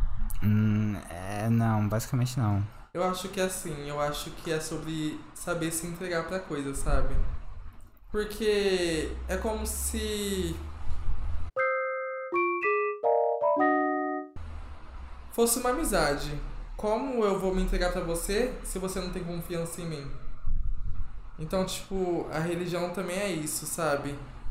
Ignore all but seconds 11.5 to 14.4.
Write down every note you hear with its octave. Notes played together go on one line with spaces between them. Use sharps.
C5 D#6 E6 G6 C7
F4 C#6 D7
G#4 D6 B6 D#7 E7
A#4 D5 D#5 F5 G#5 A#5
D5 E5 A#5 B5
D4 F#4 D#5 F#5 D#6 A#6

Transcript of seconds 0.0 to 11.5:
Hum, é, não, basicamente não. Eu acho que é assim, eu acho que é sobre saber se entregar pra coisa, sabe? Porque é como se